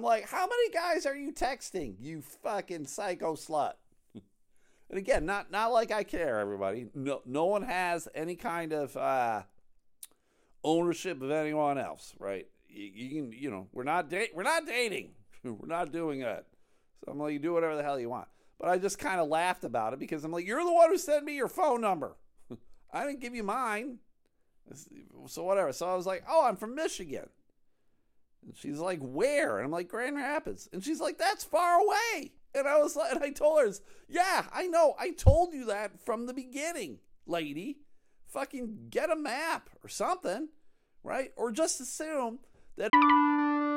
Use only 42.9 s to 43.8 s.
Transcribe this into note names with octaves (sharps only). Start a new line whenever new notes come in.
D4 B5
D6
B5
D4
D4
D4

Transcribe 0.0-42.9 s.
like, "How many guys are you texting? You fucking psycho slut." and again, not not like I care, everybody. No no one has any kind of uh, ownership of anyone else, right? You, you can, you know, we're not date, we're not dating, we're not doing that. So I'm like, you do whatever the hell you want. But I just kind of laughed about it because I'm like, you're the one who sent me your phone number. I didn't give you mine. So whatever. So I was like, oh, I'm from Michigan. And she's like, where? And I'm like, Grand Rapids. And she's like, that's far away. And I was like, and I told her, yeah, I know. I told you that from the beginning, lady. Fucking get a map or something, right? Or just assume that